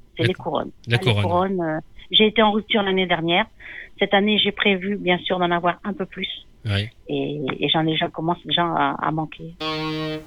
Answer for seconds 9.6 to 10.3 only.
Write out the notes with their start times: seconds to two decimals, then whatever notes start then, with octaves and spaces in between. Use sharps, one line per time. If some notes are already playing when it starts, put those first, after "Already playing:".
Already playing: D#3